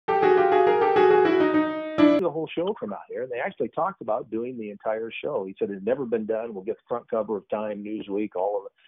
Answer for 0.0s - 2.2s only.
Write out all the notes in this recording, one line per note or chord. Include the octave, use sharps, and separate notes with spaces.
G4 A4
F#4 G#4
F4 G4
F#4 G#4
G#4 A#4
G4 A4
F#4 G#4
F#4 G#4
E4 F#4
D#4
D#4
D4 E4